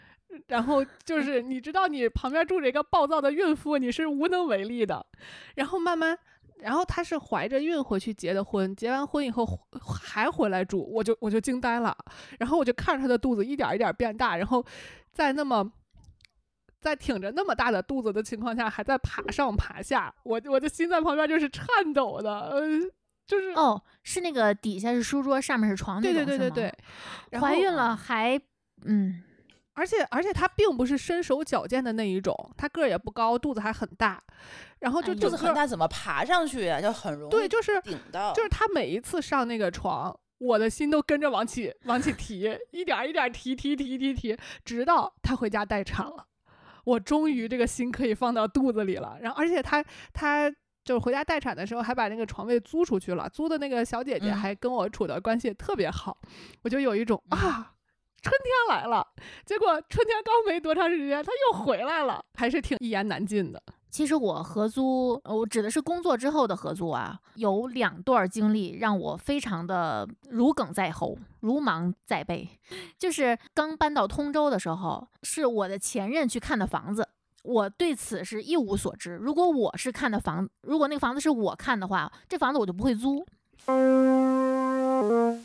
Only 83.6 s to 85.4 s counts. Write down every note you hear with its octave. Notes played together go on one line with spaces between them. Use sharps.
C4
G#3
A#3